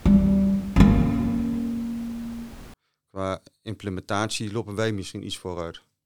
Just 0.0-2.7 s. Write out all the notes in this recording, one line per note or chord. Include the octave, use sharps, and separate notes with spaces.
G3
A#3 C#4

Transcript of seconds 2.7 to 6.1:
Qua implementatie lopen wij misschien iets vooruit.